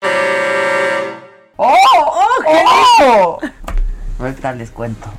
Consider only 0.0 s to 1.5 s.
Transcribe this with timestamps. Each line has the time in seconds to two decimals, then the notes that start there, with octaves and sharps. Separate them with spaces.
0.03 A2 C3 F#3 G3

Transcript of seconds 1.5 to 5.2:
¡Oh! ¡Oh! ¿Qué ¡Oh! Ahorita les cuento.